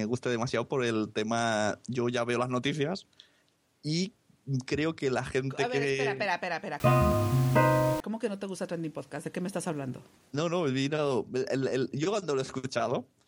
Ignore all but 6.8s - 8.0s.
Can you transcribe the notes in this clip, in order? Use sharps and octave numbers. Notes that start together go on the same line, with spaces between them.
C3 B3 F4 D#5
D#2 G#3
G#2
C3
D#4 B4 C5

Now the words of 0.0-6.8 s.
guste demasiado por el tema, yo ya veo las noticias y creo que la gente A ver, que... espera, espera, espera, espera.